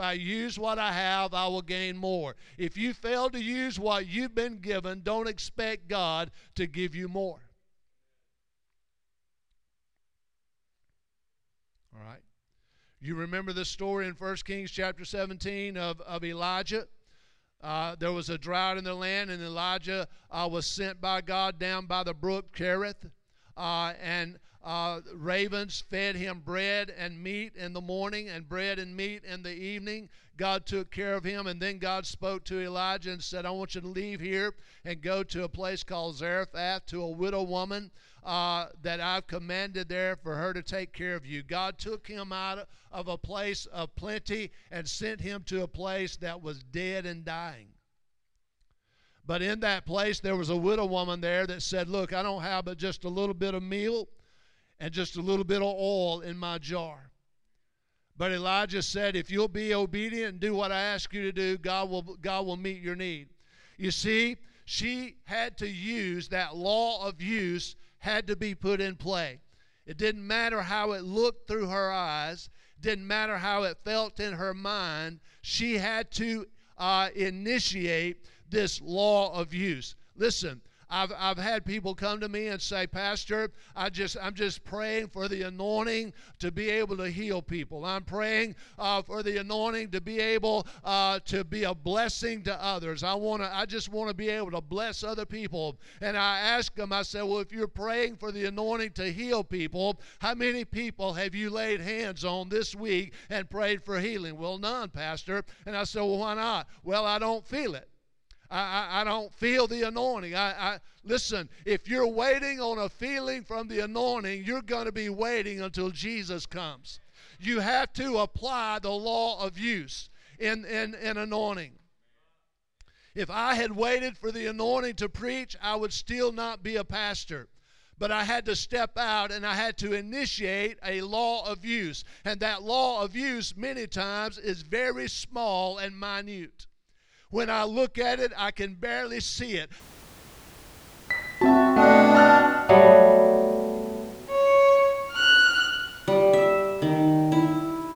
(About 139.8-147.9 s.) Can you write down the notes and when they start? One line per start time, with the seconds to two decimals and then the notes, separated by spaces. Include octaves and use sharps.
141.10 B6
141.41 C4 F#4 E5 A5
141.76 B2 A3 D4 D#5 F#5
142.15 A5 F6 F#6
142.69 F#3 G3 A3 B3
144.30 C#5
145.12 F6 F#6
146.08 G3
146.33 E5
146.82 D#3
147.32 E4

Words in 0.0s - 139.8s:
I use what I have, I will gain more. If you fail to use what you've been given, don't expect God to give you more. All right. You remember the story in 1 Kings chapter 17 of, of Elijah? Uh, there was a drought in the land, and Elijah uh, was sent by God down by the brook Cherith. Uh, and uh, ravens fed him bread and meat in the morning and bread and meat in the evening. God took care of him, and then God spoke to Elijah and said, I want you to leave here and go to a place called Zarephath to a widow woman uh, that I've commanded there for her to take care of you. God took him out of a place of plenty and sent him to a place that was dead and dying. But in that place, there was a widow woman there that said, Look, I don't have but just a little bit of meal and just a little bit of oil in my jar. But Elijah said, If you'll be obedient and do what I ask you to do, God will, God will meet your need. You see, she had to use that law of use, had to be put in play. It didn't matter how it looked through her eyes, didn't matter how it felt in her mind. She had to uh, initiate this law of use. Listen, I've, I've had people come to me and say, Pastor, I just I'm just praying for the anointing to be able to heal people. I'm praying uh, for the anointing to be able uh, to be a blessing to others. I want to I just want to be able to bless other people. And I ask them, I said, Well, if you're praying for the anointing to heal people, how many people have you laid hands on this week and prayed for healing? Well, none, Pastor. And I said, Well, why not? Well, I don't feel it. I, I, I, don't feel the anointing. I, I listen. If you're waiting on a feeling from the anointing, you're going to be waiting until Jesus comes. You have to apply the law of use in, in, in anointing. If I had waited for the anointing to preach, I would still not be a pastor. But I had to step out and I had to initiate a law of use. And that law of use, many times, is very small and minute. When I look at it, I can barely see it.